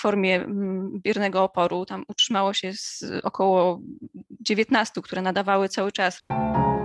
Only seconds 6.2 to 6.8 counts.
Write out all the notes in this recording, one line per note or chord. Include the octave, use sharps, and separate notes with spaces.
D2 G5 A5
C#3 F3 G#3 G#5 A#5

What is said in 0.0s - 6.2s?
formie mm, biernego oporu. Tam utrzymało się około 19, które nadawały cały czas,